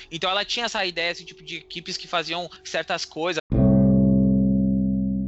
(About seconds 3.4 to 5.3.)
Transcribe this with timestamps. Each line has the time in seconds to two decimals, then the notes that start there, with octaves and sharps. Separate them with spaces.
3.52 C2 A2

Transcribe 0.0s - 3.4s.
Então ela tinha essa ideia, assim, tipo, de equipes que faziam certas coisas.